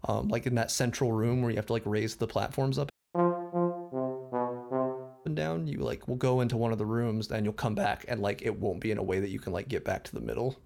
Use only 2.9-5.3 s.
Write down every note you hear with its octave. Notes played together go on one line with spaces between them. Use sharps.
F3
F3
C3
B2
C3